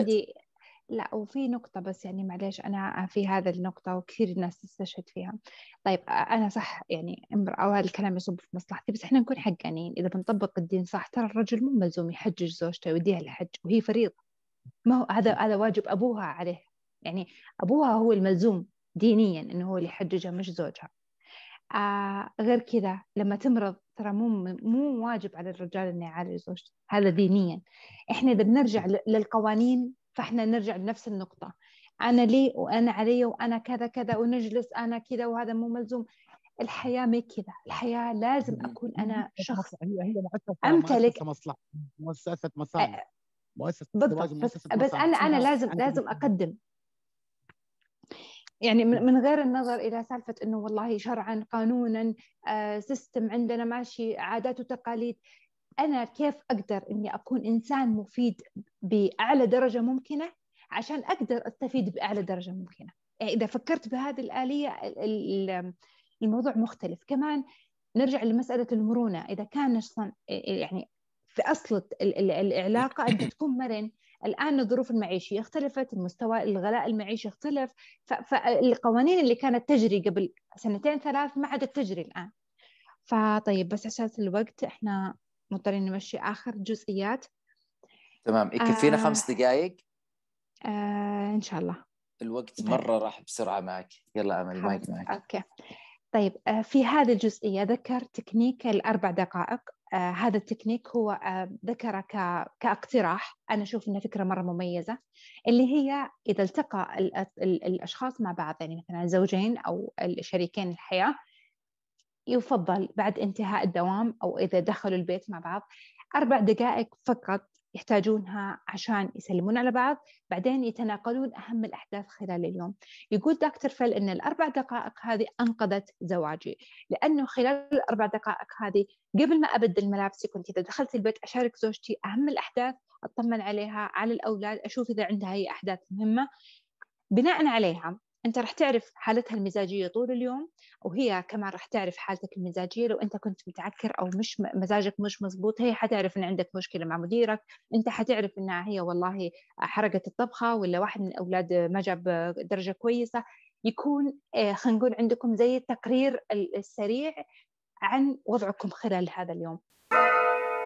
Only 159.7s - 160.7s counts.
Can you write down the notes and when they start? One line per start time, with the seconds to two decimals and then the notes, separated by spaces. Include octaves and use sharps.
159.91 A4 B4 D#5 F5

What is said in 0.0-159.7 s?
عندي لا وفي نقطة بس يعني معليش أنا في هذا النقطة وكثير ناس تستشهد فيها. طيب أنا صح يعني امرأة وهذا الكلام يصب في مصلحتي بس إحنا نكون حقانيين. إذا بنطبق الدين صح ترى الرجل مو ملزوم يحجج زوجته ويوديها الحج وهي فريضة. ما هو هذا هذا واجب أبوها عليه. يعني أبوها هو الملزوم دينيا إنه هو اللي يحججها مش زوجها. آه غير كذا لما تمرض ترى مو مو واجب على الرجال إنه يعالج زوجته هذا دينيا. إحنا إذا بنرجع للقوانين فاحنا نرجع لنفس النقطة. أنا لي وأنا علي وأنا كذا كذا ونجلس أنا كذا وهذا مو ملزوم. الحياة ما كذا. الحياة لازم أكون أنا شخص هي هي مؤسسة أمتلك- مؤسسة مصلحة. مؤسسة مصالح مؤسسة بالضبط بس. أنا أنا أنا- لازم لازم أقدم. يعني من من غير النظر إلى سالفة إنه والله شرعا قانونا آه، سيستم عندنا ماشي عادات وتقاليد. أنا كيف أقدر إني أكون إنسان مفيد بأعلى درجة ممكنة عشان أقدر أستفيد بأعلى درجة ممكنة؟ يعني إذا فكرت بهذه الآلية الموضوع مختلف. كمان نرجع لمسألة المرونة. إذا كان يعني في أصل العلاقة أنت تكون مرن. الآن الظروف المعيشية اختلفت المستوى الغلاء المعيشي اختلف. فالقوانين اللي كانت تجري قبل سنتين ثلاث ما عادت تجري الآن. فطيب بس عشان الوقت إحنا مضطرين نمشي آخر جزئيات. تمام. يكفينا آه خمس دقائق آه إن شاء الله. الوقت طيب. مرة راح بسرعة معك. يلا أمل مايك معك. okay. طيب آه، في هذه الجزئية ذكر تكنيك الأربع دقائق. آه هذا التكنيك هو آه ذكره كاقتراح. أنا أشوف انها فكرة مرة مميزة اللي هي إذا التقى ال ال الأشخاص مع بعض يعني مثلا زوجين أو شريكين الحياة يفضل بعد انتهاء الدوام أو إذا دخلوا البيت مع بعض أربع دقائق فقط يحتاجونها عشان يسلمون على بعض بعدين يتناقلون أهم الأحداث خلال اليوم. يقول دكتور فيل أن الأربع دقائق هذه أنقذت زواجي لأنه خلال الأربع دقائق هذه قبل ما أبدل ملابسي كنت إذا دخلت البيت أشارك زوجتي أهم الأحداث أطمن عليها على الأولاد أشوف إذا عندها أي أحداث مهمة. بناء عليها أنت راح تعرف حالتها المزاجية طول اليوم وهي كمان راح تعرف حالتك المزاجية. لو أنت كنت متعكر أو مش مزاجك مش مزبوط هي حتعرف إن عندك مشكلة مع مديرك. أنت حتعرف إنها هي والله حرقت الطبخة ولا واحد من الاولاد ما جاب درجة كويسة. يكون آه، خلينا نقول عندكم زي التقرير السريع عن وضعكم خلال هذا اليوم.